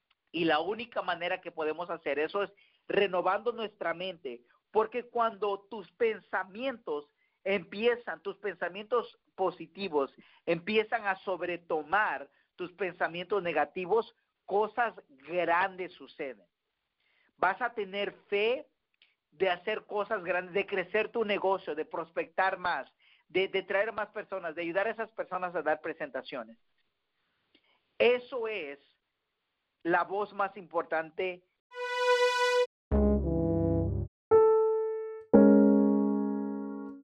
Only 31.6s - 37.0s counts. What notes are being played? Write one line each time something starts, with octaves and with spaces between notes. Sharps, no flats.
B4
C#2 G2 G#3
E3
A4
G#3 C#4 A#4